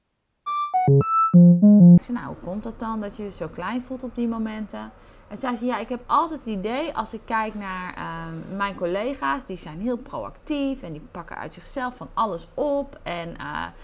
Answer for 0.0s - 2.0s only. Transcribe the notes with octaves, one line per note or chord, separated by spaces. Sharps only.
D6
F#5
C#3
E6
F3
G#3
F3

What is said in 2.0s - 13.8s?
Ik zei, nou, hoe komt dat dan dat je je zo klein voelt op die momenten? En zei, ja, ik heb altijd het idee als ik kijk naar uh, mijn collega's, die zijn heel proactief en die pakken uit zichzelf van alles op. En uh,